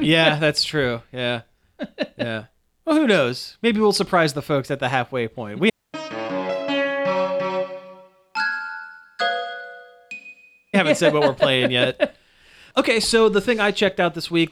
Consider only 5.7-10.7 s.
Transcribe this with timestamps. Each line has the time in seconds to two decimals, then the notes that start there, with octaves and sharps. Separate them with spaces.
5.94 D#4
6.11 A2
6.30 F#2
6.49 E5
6.68 C#4
7.05 F#3
7.40 F#3
8.35 A5 F6 F#6 G#6
9.19 B4 C#5 F5 D#6 F#6 G#6
10.11 D#7